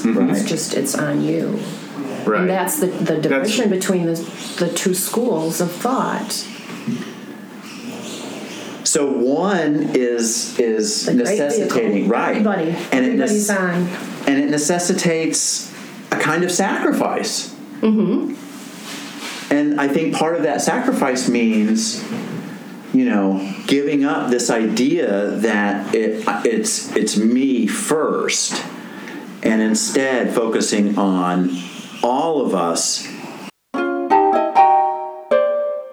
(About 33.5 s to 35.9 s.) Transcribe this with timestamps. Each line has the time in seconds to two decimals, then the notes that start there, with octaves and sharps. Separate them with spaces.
33.74 C#4 E4 F4
34.10 D#4 G4 A5
34.33 E4 D#5
34.55 F#4 D#5 G5 A#5
35.31 C5 D5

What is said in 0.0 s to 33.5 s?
Right. It's just it's on you. Right. And that's the, the division between the the two schools of thought. So one is is The necessitating vehicle. right, Everybody. and it Everybody's nec- on. and it necessitates a kind of sacrifice. Mm-hmm. And I think part of that sacrifice means, you know, giving up this idea that it it's it's me first, and instead focusing on all of us,